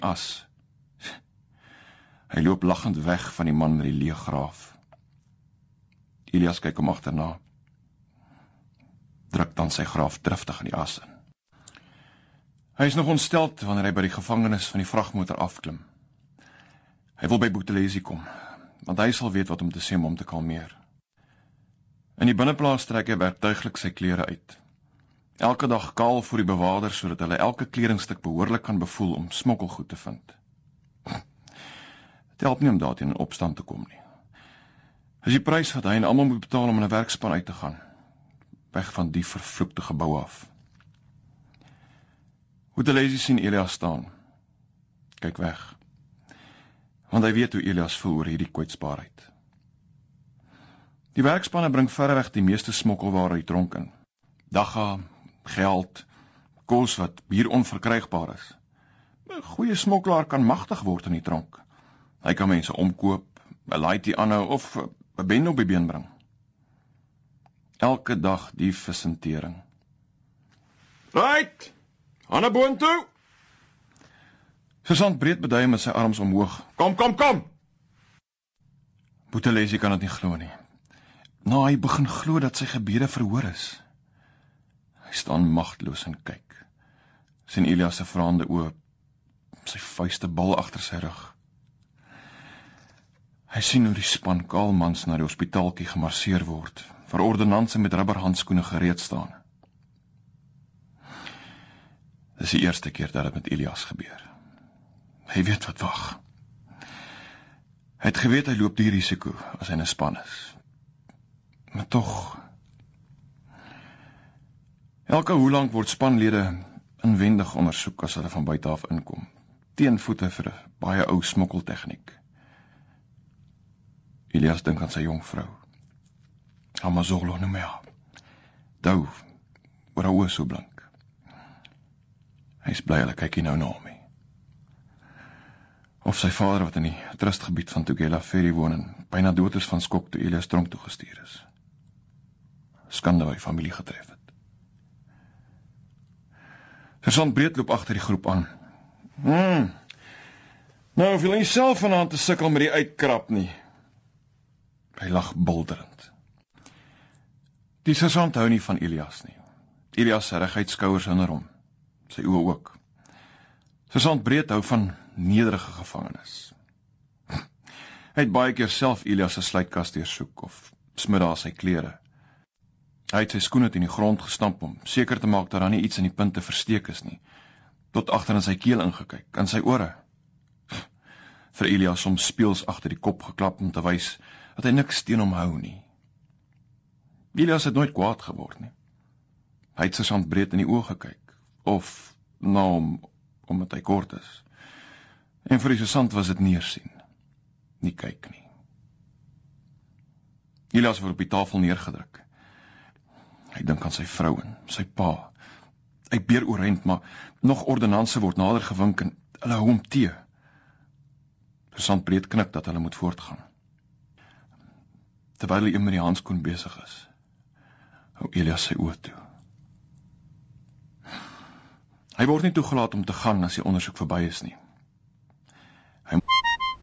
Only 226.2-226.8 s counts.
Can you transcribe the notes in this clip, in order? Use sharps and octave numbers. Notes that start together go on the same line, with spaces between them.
C6
A#5
C6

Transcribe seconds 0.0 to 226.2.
as. Hy loop lagend weg van die man met die leë graaf. Elias kyk hom agterna. Druk dan sy graaf driftig in die as in. Hy is nog ontsteld wanneer hy by die gevangenes van die vragmotor afklim. Hy wil by Boetelesi kom, want hy sal weet wat om te sê om hom te kalmeer. In die binneplaas trek hy werktuiglik sy klere uit elke dag kaal vir die bewakers sodat hulle elke kledingstuk behoorlik kan bevoel om smokkelgoed te vind. Dit help nie om daarteen in opstand te kom nie. Dis die prys wat hy en almal moet betaal om in 'n werkspan uit te gaan, weg van die vervloekte gebou af. Hoe te lees sien Elias staan. Kyk weg. Want hy weet hoe Elias voel oor hierdie kwetsbaarheid. Die werkspanne bring verreweg die meeste smokkelware uit tronk in. Dagga, geld, kos wat hier onverkrygbaar is. 'n Goeie smokkelaar kan magtig word in die tronk. Hy kan mense omkoop, 'n laaitjie aanhou of 'n bende op die been bring. Elke dag die visentering. Right. Aan 'n Sergeant breed beduie met sy arms omhoog. Kom, kom, kom. Boetelesi kan dit nie glo nie. Nou hy begin glo dat sy gebede verhoor is. Hy staan magteloos en kyk. sien Elias se vraande oë, sy vuiste bal agter sy rug. Hy sien hoe die span kaalmans na die hospitaaltjie gemarseer word, waar ordonnanse met rubberhandskoene gereed staan. Dis die eerste keer dat dit met Elias gebeur. Hy weet wat wag. Hy het geweet hy loop die risiko as hy in 'n span is. Maar tog Elke hoe lank word spanlede inwendig ondersoek as hulle van buite af inkom. Teenvoete vir 'n baie ou smokkeltegniek. Elias dink aan sy jong vrou. Amazolo no meer. Dou. Wat hoe so blank. Hy's bly hulle kyk nou na hom. Of sy vader wat in die trustgebied van Tugela Ferry woon en byna dood is van skok toe Elias tronk toe gestuur is. Skande by familie getref het. Versant breed loop agter die groep aan. Hm. Nou hoef jy nie self vanaand te sukkel met die uitkrap nie. Hy lag bulderend. Sergeant hou nie van Elias nie. Elias se reguit skouers hinder hom. Sy oë ook. Sergeant breed hou van nederige gevangenes. Hy het baie keer self Elias se sluitkas deursoek of smiddags sy klere. Hy het sy skoene teen die grond gestamp om seker te maak dat daar nie iets in die punte versteek is nie. Tot agter in sy keel ingekyk, in sy ore. Vir Elias om speels agter die kop geklap om te wys dat hy niks teen hom hou nie. Elias het nooit kwaad geword nie. Hy het sy sand breed in die oë gekyk of na hom omdat hy kort is. En vir sy sand was dit neersien. Nie kyk nie. Elias word op die tafel neergedruk. Hy dink aan sy vrou en sy pa. Hy beer oorent, maar nog ordonnanse word nader gewink en hulle hou hom te. Versant breed knik dat hulle moet voortgaan. Terwyl hy met die handskoen besig is, hou Elias sy oë toe. Hy word nie toegelaat om te gaan as die ondersoek verby is nie. Hy